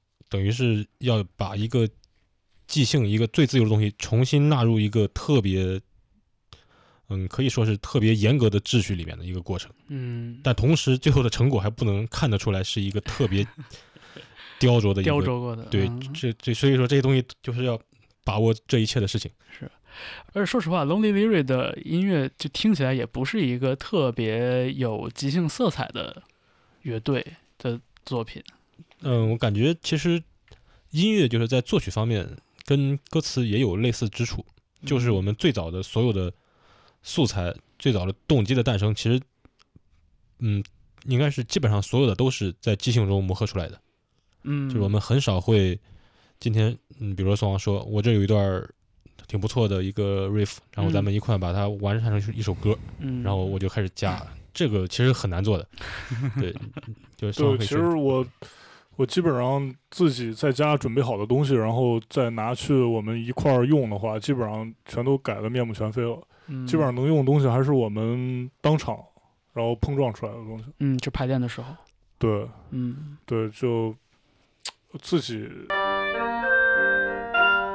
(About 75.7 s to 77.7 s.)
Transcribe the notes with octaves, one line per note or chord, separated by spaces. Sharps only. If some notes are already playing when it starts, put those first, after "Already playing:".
Already playing: G3 D5
G2
A#3
A#3 C5
G2
A#3
G3 F5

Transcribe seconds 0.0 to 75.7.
等于是要把一个即兴、一个最自由的东西重新纳入一个特别，嗯，可以说是特别严格的秩序里面的一个过程。嗯，但同时，最后的成果还不能看得出来是一个特别雕琢的。雕琢过的，对嗯，这这所以说这些东西就是要把握这一切的事情。是 而说实话，Lonely Leary 的音乐就听起来也不是一个特别有即兴色彩的 乐队的作品。嗯，我感觉其实音乐就是在作曲方面跟歌词也有类似之处。就是我们最早的所有的素材，最早的动机的诞生，其实，嗯，应该是基本上所有的都是在即兴中磨合出来的。嗯，就是我们很少会今天，嗯，比如说宋王说，我这有一段儿 挺不错的一个 riff，然后咱们一块把它完善成一首歌，嗯，然后我就开始加。这个其实很难做的，对，就是对，其实我我基本上自己在家准备好的东西，然后再拿去我们一块儿用的话，基本上全都改的面目全非了。嗯基本上能用的东西还是我们当场然后碰撞出来的东西。嗯，就排练的时候，对嗯对，就自己